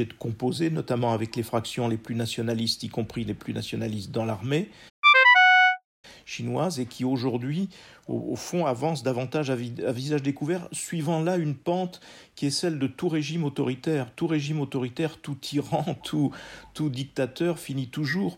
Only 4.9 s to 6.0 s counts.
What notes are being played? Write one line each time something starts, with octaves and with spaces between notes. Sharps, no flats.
D6
C5
B5
F#5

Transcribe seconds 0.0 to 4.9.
de composer, notamment avec les fractions les plus nationalistes, y compris les plus nationalistes dans l'armée